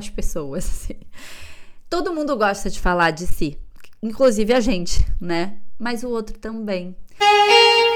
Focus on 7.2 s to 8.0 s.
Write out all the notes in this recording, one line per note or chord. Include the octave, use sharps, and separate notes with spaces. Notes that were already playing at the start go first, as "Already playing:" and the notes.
Already playing: G#4
A#4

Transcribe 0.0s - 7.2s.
as pessoas. Todo mundo gosta de falar de si, inclusive a gente, né? mas o outro também.